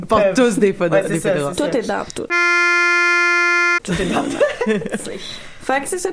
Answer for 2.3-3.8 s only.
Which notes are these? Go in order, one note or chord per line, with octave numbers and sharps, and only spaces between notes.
F4